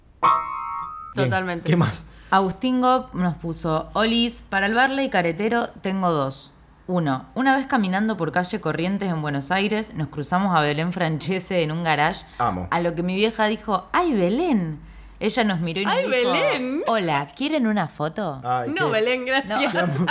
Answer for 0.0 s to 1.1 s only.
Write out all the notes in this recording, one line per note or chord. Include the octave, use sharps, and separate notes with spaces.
A#5 C6 C#6 D#6 E6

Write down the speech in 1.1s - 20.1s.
Bien, Totalmente. ¿Qué más? Agustín Gop nos puso, Olis, para el Barley Caretero tengo dos. Uno, una vez caminando por calle Corrientes en Buenos Aires, nos cruzamos a Belén Francese en un garage. Amo. A lo que mi vieja dijo, ¡ay, Belén! Ella nos miró y nos ¡Ay, dijo, Belén! Hola, ¿quieren una foto? Ay, no, qué- Belén, gracias.